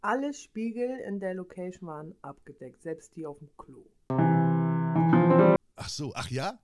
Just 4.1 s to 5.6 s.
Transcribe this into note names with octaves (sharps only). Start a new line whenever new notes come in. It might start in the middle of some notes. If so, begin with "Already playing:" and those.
Already playing: C3
E3
E3
F3
C4
G3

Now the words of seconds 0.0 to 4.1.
Alle Spiegel in der Location waren abgedeckt, selbst die auf dem Klo.